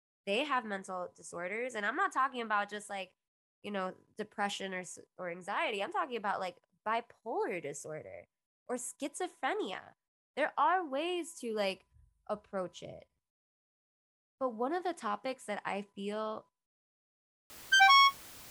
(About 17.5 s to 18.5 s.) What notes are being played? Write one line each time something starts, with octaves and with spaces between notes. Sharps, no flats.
G6
G5
C#6